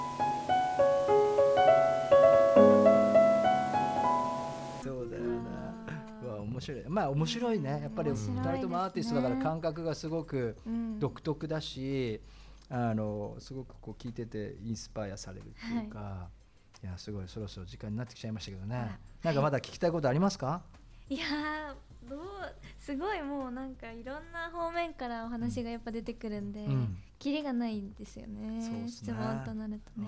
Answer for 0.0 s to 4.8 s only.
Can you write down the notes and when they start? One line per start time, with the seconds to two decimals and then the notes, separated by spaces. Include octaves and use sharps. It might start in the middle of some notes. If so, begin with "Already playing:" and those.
Already playing: G#5 B5
0.20 G#5
0.49 F#5
0.79 C#5
1.08 G#4
1.38 C#5
1.57 F#5
1.67 E5
2.11 C#5
2.23 E5
2.33 C#5
2.56 G#2 G#3 B3 C#5
2.85 E5
3.15 E5
3.44 F#5
3.74 G#5
3.96 G#5
4.04 B5